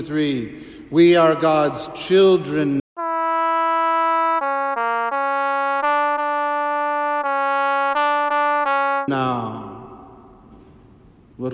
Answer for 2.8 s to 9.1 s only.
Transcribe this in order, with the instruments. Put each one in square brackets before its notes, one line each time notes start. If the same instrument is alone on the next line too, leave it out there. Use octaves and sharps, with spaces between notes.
[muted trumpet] E4
C#4
A#3
C#4
D4
D4
C#4
D4
D4
C#4